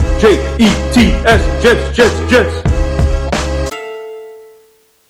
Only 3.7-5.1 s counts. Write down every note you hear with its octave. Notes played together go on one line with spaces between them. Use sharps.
A4 E5 F5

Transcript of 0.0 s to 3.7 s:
J E T S Jets, Jets, Jets.